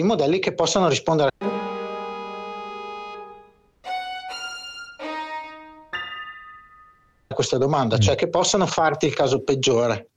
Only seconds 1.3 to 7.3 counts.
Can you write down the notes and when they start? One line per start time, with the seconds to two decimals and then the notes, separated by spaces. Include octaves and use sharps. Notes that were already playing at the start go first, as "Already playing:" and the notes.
1.41 G3 G#3 A#3 G#4
3.86 F#5
4.29 F6
5.01 D#4
5.93 D#6 A6 B6 F7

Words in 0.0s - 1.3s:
modelli che possano rispondere